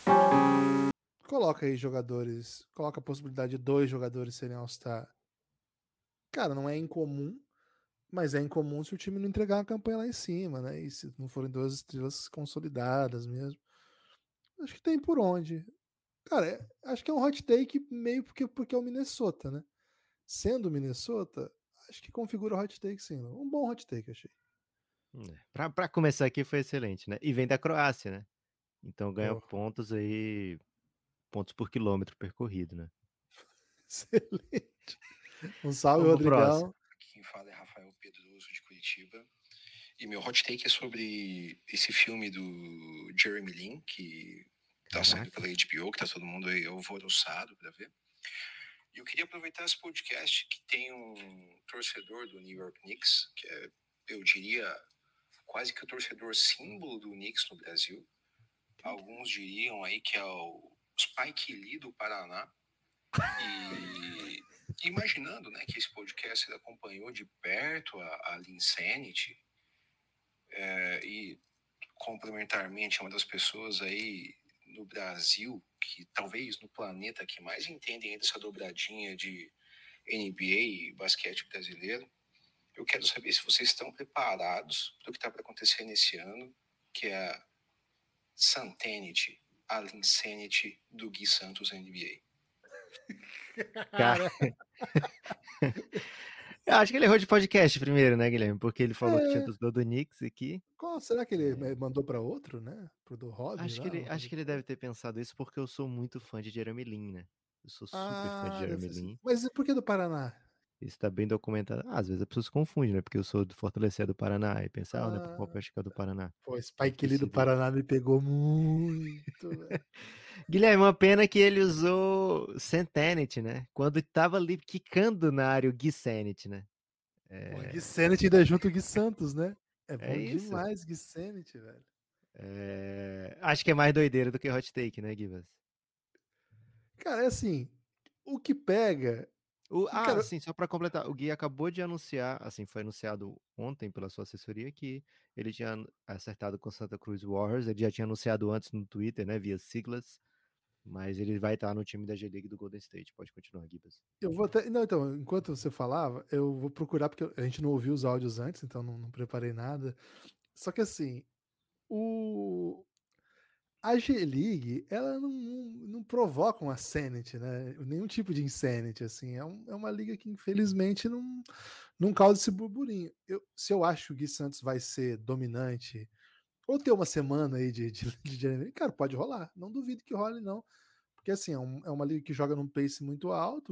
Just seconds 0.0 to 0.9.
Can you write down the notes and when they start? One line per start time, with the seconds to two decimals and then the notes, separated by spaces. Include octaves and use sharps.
0.07 F3 G3 C#4 G4
0.31 C#3